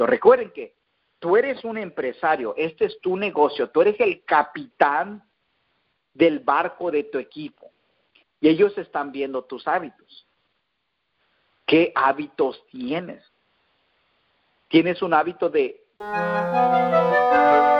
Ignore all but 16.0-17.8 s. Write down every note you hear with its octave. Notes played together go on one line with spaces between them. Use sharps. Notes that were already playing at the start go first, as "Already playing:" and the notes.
Already playing: G#3
F3 G#5
G#5
B3 G#5
F5
B3 E5
D5
D4 C5
A4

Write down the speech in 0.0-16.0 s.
Recuerden que tú eres un empresario, este es tu negocio, tú eres el capitán del barco de tu equipo y ellos están viendo tus hábitos. ¿Qué hábitos tienes? ¿Tienes un hábito de